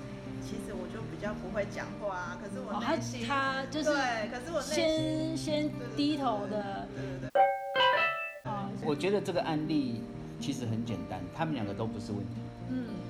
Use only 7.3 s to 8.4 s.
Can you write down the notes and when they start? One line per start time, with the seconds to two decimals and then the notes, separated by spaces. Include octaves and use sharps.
7.35 C#5 G5
7.76 C5 B5
7.93 D5 E5